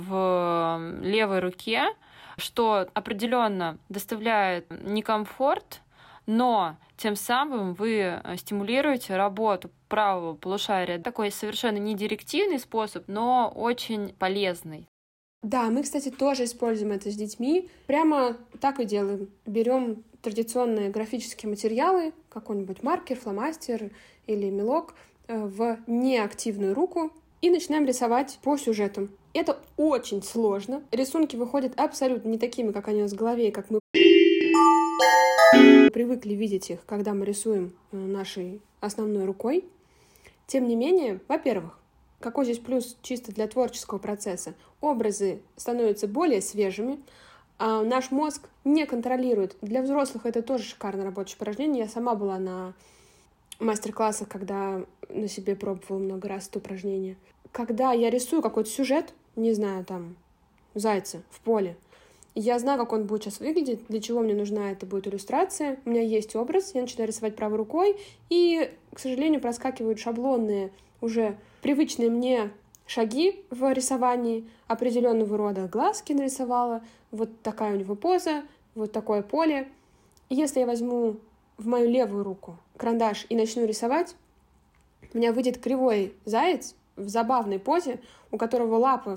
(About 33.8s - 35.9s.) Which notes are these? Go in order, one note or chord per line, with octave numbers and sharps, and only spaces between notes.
E4 F4 G4
E4
A5 D6
C5 F#5 A5 G#6 A#6 C7
E5 G#5 D#6 G#6 A6 B6
B3 C#4 F#4 G#4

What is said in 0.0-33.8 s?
в левой руке, что определенно доставляет некомфорт, но тем самым вы стимулируете работу правого полушария. Такой совершенно не директивный способ, но очень полезный. Да, мы, кстати, тоже используем это с детьми. Прямо так и делаем. Берем традиционные графические материалы, какой-нибудь маркер, фломастер или мелок, э, в неактивную руку и начинаем рисовать по сюжетам. Это очень сложно. Рисунки выходят абсолютно не такими, как они у нас в голове, как мы